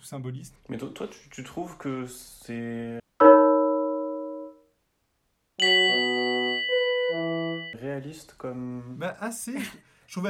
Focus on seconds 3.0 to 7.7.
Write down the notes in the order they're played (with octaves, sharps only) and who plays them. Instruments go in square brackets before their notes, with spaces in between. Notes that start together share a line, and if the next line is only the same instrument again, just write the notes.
[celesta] D#4 A#4 C#5 B5 E6
[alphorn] F#3 [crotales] B6 F#7
[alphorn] B2
B4
E3